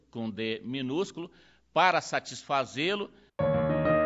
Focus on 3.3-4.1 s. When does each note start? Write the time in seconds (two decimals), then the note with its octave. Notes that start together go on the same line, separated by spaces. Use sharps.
3.39 D#2 C#5
3.54 D#2
3.69 D#3 D#5
3.85 D#3 D#5